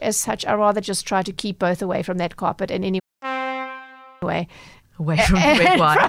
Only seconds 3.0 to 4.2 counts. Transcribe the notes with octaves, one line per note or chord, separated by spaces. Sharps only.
C4